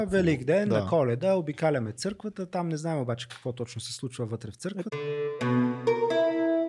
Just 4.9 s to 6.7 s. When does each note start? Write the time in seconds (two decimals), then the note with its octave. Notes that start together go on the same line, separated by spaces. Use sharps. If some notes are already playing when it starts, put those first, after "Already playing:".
4.92 D3
5.41 B2
5.87 A#4
6.10 E4